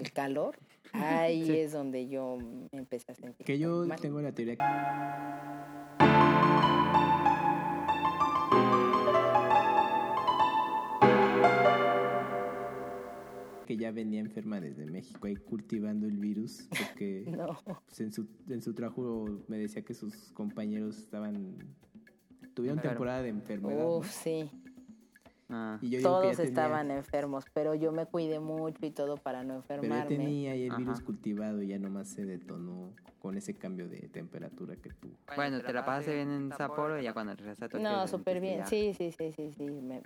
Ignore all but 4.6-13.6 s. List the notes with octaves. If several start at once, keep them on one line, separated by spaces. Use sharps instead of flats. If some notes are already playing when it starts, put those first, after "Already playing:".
Already playing: D3 F5 G#5
F2 D3 A3 A5
C6
C6
C6
B5
A5
G#5
A5
C6
D6
C6
B2 G#3 C4 C6
D6
C6
D5
E5
G#5
A5
G#5
A5
C6
B5
A5
C2 C3 G#3 B3 G#5
G#5
F5
D5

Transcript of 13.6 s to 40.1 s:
que ya venía enferma desde México, ahí cultivando el virus, porque No. pues, en, su, en su trabajo me decía que sus compañeros estaban... Tuvieron temporada de enfermedad. ¿no? Uf, sí. Ah, Y yo que Todos ya tenía- estaban enfermos, pero yo me cuidé mucho y todo para no Pero ya enfermarme. tenía ahí el virus cultivado y ya nomás se detonó con ese cambio de temperatura que tuvo. Bueno, te la pasaste bien en Sapporo y ya cuando regresaste a Tokio. No, súper bien. Sí, sí, sí, sí, sí. Me,